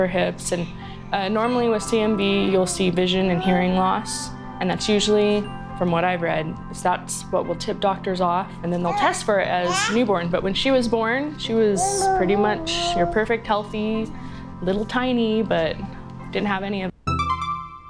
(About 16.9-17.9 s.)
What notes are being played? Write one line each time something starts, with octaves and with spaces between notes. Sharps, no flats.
E2 C3 E3 E6
D6
C6
D6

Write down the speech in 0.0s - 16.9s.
her hips. And uh, normally with CMV, you'll see vision and hearing loss, and that's usually from what I've read, is that's what will tip doctors off, and then they'll test for it as newborn. But when she was born, she was pretty much your perfect, healthy, little tiny, but didn't have any of